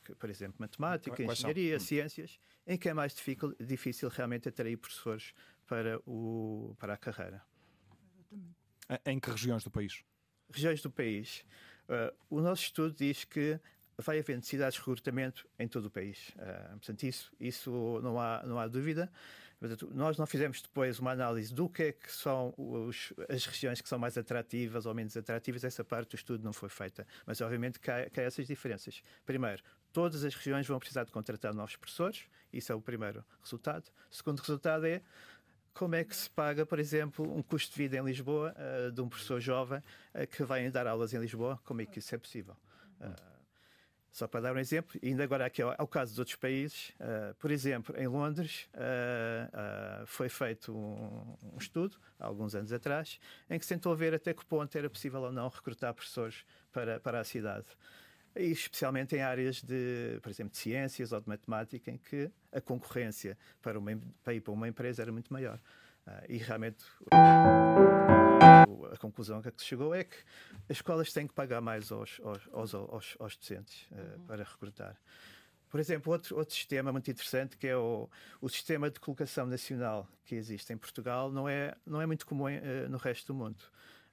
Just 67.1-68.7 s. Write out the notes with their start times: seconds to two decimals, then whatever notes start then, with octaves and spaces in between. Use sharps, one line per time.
67.12 E3 G5
67.44 A2
67.76 G3
68.09 A2
68.41 E3 G5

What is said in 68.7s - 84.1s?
a conclusão que se chegou é que as escolas têm que pagar mais aos, aos, aos, aos docentes uh, uhum. para recrutar. Por exemplo, outro, outro sistema muito interessante que é o, o sistema de colocação nacional que existe em Portugal não é, não é muito comum uh, no resto do mundo.